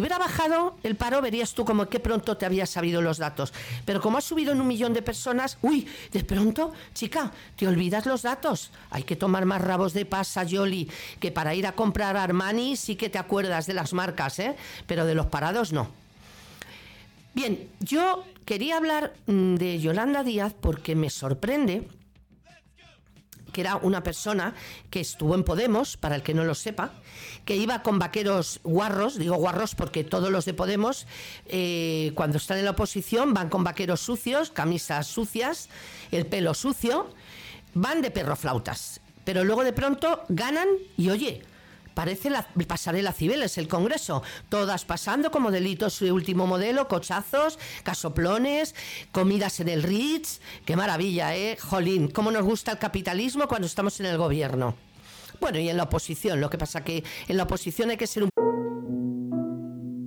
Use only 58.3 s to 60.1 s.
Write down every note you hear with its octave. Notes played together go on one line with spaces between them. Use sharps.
B2 A#4
B2
B2 E4
B2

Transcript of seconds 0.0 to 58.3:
hubiera bajado el paro, verías tú como que pronto te habías sabido los datos. Pero como ha subido en un millón de personas, uy, de pronto, chica, te olvidas los datos. Hay que tomar más rabos de pasa, Yoli, que para ir a comprar Armani sí que te acuerdas de las marcas, ¿eh? Pero de los parados no. Bien, yo quería hablar mm, de Yolanda Díaz porque me sorprende que era una persona que estuvo en Podemos, para el que no lo sepa, que iba con vaqueros guarros, digo guarros porque todos los de Podemos, eh, cuando están en la oposición, van con vaqueros sucios, camisas sucias, el pelo sucio, van de perroflautas, pero luego de pronto ganan y oye, Parece la pasarela Cibeles, el Congreso. Todas pasando como delitos su último modelo, cochazos, casoplones, comidas en el Ritz. Qué maravilla, ¿eh? Jolín, cómo nos gusta el capitalismo cuando estamos en el gobierno. Bueno, y en la oposición, lo que pasa que en la oposición hay que ser un